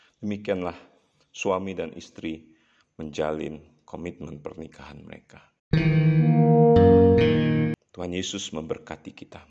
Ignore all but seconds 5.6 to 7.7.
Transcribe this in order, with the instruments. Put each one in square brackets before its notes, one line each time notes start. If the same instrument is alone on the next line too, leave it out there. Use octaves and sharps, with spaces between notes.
[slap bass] D#3 E3
[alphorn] A#3
[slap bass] F#2
A#2 D#3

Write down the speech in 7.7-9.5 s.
Tuhan Yesus memberkati kita.